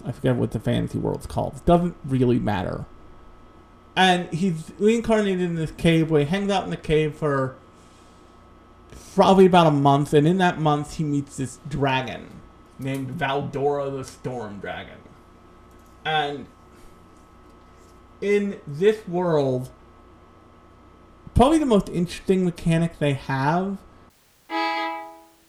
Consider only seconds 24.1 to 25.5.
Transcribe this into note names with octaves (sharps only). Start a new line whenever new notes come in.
E4 G#4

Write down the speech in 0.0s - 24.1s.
I forget what the fantasy world's called. It doesn't really matter. And he's reincarnated in this cave where he hangs out in the cave for probably about a month. And in that month, he meets this dragon named Veldora the Storm Dragon. And in this world, probably the most interesting mechanic they have